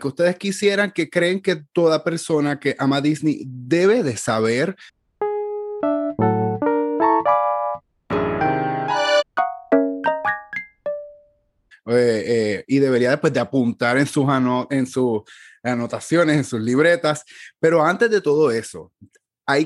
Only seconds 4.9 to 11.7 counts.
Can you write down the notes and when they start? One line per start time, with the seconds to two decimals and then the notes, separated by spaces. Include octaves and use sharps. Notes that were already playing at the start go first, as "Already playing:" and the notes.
5.22 G#4
5.83 D4 E5
6.19 A2 F#3 A4 F#5
6.62 D4 A#4
7.00 E4 A4 A5 A#5 C#6
7.26 D5 F5 G#5 B5 D6
8.10 A1 F#2 D4 E4 G#4
8.41 C3 D#3 G5
8.88 D5 G#5 A#5 B5 F#6
9.37 F5 F#5 A#5 C#6 D#6 F#6
9.72 C#4 A#4 C#5 E5
10.04 D#5 A#5 G6
10.25 G#5 D6 F#6 G#6 A#6
10.53 G#6 C7
10.86 D5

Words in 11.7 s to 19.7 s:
eh, eh, y debería después de apuntar en sus, en sus anotaciones, en sus libretas. Pero antes de todo eso, hay